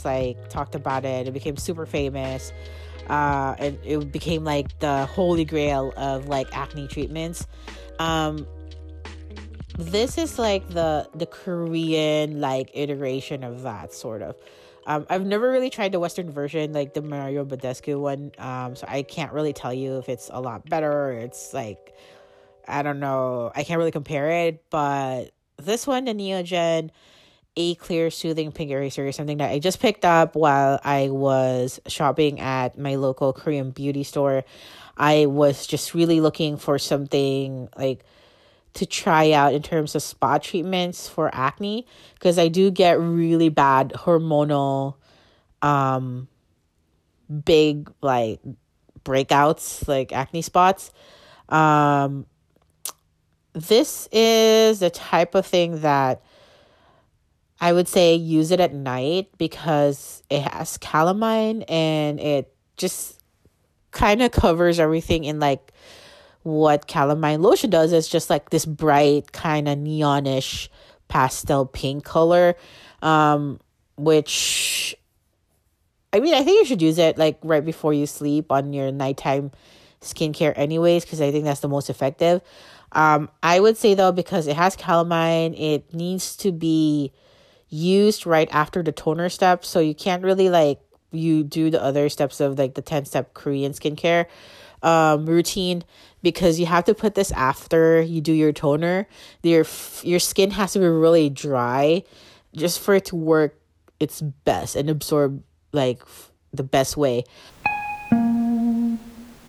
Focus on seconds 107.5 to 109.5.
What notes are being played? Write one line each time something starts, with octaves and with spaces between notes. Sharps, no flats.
G#5
A#3